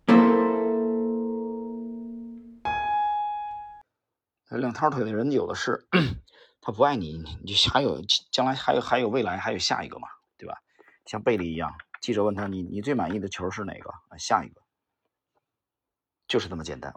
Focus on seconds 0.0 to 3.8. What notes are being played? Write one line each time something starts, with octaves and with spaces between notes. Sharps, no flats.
A#3 E4 A4 C5
G#5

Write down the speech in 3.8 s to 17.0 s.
两条腿的人有的是。他不爱你，你就还有将来还有还有未来还有下一个嘛，对吧？像贝利一样，记者问他你你最满意的球是哪个啊？下一个，就是这么简单。